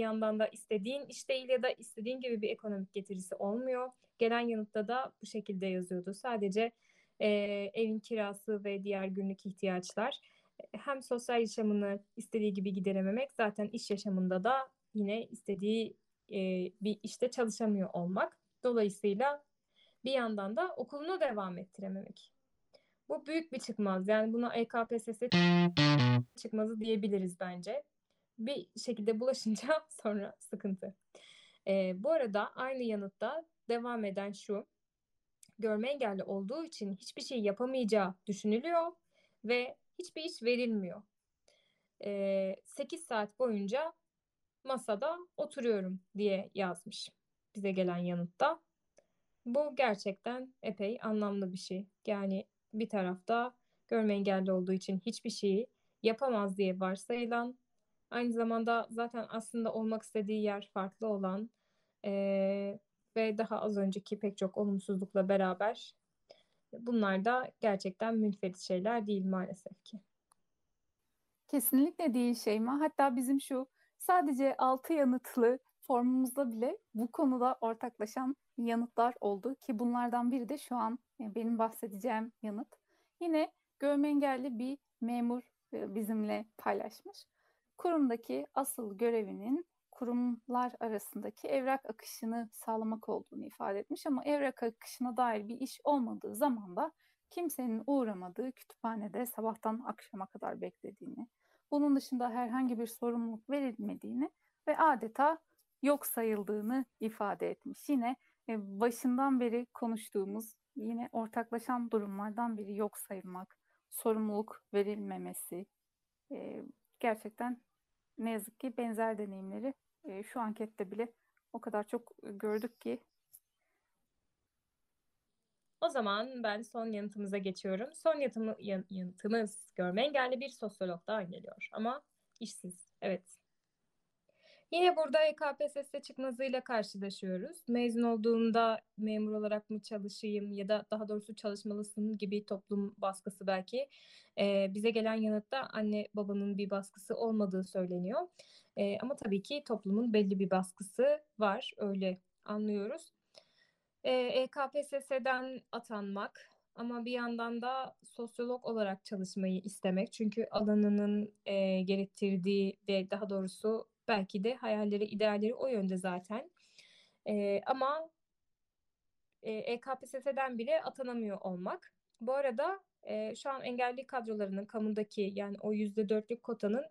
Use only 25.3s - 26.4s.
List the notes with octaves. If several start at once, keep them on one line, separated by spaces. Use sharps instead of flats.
F3
D3
B2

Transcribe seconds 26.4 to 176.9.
çıkmazı diyebiliriz bence. Bir şekilde bulaşınca sonra sıkıntı. E, bu arada aynı yanıtta devam eden şu. Görme engelli olduğu için hiçbir şey yapamayacağı düşünülüyor ve hiçbir iş verilmiyor. E, 8 saat boyunca masada oturuyorum diye yazmış bize gelen yanıtta. Bu gerçekten epey anlamlı bir şey. Yani bir tarafta görme engelli olduğu için hiçbir şeyi yapamaz diye varsayılan, aynı zamanda zaten aslında olmak istediği yer farklı olan e, ve daha az önceki pek çok olumsuzlukla beraber bunlar da gerçekten münferit şeyler değil maalesef ki. Kesinlikle değil Şeyma. Hatta bizim şu sadece altı yanıtlı formumuzda bile bu konuda ortaklaşan yanıtlar oldu ki bunlardan biri de şu an benim bahsedeceğim yanıt. Yine görme engelli bir memur e, bizimle paylaşmış. Kurumdaki asıl görevinin kurumlar arasındaki evrak akışını sağlamak olduğunu ifade etmiş ama evrak akışına dair bir iş olmadığı zaman da kimsenin uğramadığı kütüphanede sabahtan akşama kadar beklediğini, bunun dışında herhangi bir sorumluluk verilmediğini ve adeta yok sayıldığını ifade etmiş. Yine e, başından beri konuştuğumuz yine ortaklaşan durumlardan biri yok sayılmak, sorumluluk verilmemesi. E, gerçekten ne yazık ki benzer deneyimleri e, şu ankette bile o kadar çok gördük ki. O zaman ben son yanıtımıza geçiyorum. Son yanıtımı, yanıtımız görme engelli bir sosyologdan geliyor ama işsiz. Evet Yine burada EKPSS çıkmazıyla karşılaşıyoruz. Mezun olduğumda memur olarak mı çalışayım ya da daha doğrusu çalışmalısın gibi toplum baskısı belki. Ee, bize gelen yanıtta anne babanın bir baskısı olmadığı söyleniyor. Ee, ama tabii ki toplumun belli bir baskısı var, öyle anlıyoruz. Ee, EKPSS'den atanmak ama bir yandan da sosyolog olarak çalışmayı istemek. Çünkü alanının e, gerektirdiği ve daha doğrusu belki de hayalleri, idealleri o yönde zaten. E, ama e, EKPSS'den bile atanamıyor olmak. Bu arada e, şu an engelli kadrolarının kamudaki yani o yüzde dörtlük kotanın